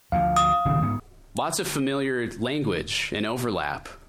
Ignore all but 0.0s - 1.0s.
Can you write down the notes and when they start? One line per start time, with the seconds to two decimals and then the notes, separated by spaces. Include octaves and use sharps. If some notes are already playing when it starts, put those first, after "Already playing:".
0.12 D2 F3 F5
0.36 D#6
0.65 D#1 G#1 C#3
0.82 G#2 B3